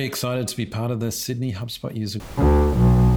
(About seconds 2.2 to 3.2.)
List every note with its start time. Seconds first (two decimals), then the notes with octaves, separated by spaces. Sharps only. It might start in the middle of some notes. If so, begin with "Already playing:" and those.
2.38 D2
2.77 B1